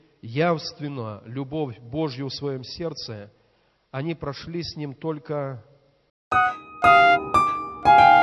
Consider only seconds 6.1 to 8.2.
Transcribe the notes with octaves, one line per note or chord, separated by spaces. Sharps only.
F#5 D#6
F5 D#6
D6
F5 G#5
G5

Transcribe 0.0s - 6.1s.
явственно любовь Божью в своем сердце, они прошли с Ним только